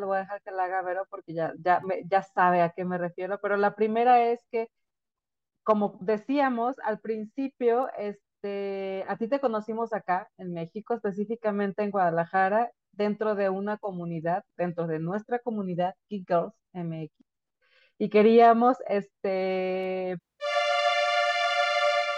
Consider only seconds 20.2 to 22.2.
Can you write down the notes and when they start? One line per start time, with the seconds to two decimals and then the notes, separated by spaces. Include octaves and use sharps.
20.39 D5 F5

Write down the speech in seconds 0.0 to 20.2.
lo voy a dejar que la haga Vero porque ya, ya, ya sabe a qué me refiero, pero la primera es que, como decíamos al principio, este, a ti te conocimos acá en México, específicamente en Guadalajara, dentro de una comunidad, dentro de nuestra comunidad Geek Girls MX y queríamos este,